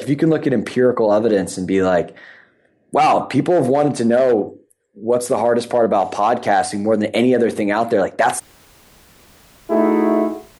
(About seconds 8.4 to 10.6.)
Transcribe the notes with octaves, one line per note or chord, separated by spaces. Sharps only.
A3 D#4 E4 F#4 G#4